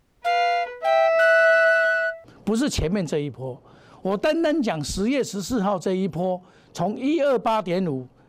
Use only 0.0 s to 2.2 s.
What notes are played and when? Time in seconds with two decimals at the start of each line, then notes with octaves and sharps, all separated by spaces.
0.24 B4 F5
0.84 E5 G5
1.19 F#6